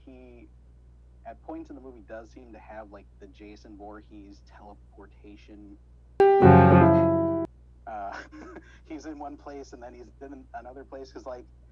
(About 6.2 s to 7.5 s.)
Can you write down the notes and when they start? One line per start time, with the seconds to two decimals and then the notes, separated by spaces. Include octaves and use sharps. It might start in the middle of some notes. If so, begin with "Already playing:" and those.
Already playing: G4
6.42 F#2 C#3 F3 F#4
6.81 E4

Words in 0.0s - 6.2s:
he, at points in the movie, does seem to have like the Jason Voorhees teleportation.